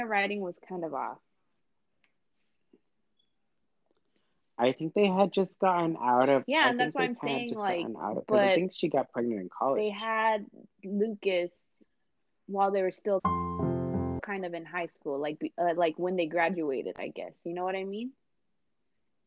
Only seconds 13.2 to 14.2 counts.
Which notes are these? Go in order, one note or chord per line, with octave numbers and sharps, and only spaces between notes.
F2 C6
C3 F3
F2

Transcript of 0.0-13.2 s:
of writing was kind of off. I think they had just gotten out of. Yeah, I and that's why I'm saying, like, out of, 'cause I think she got pregnant in college. They had Lucas while they were still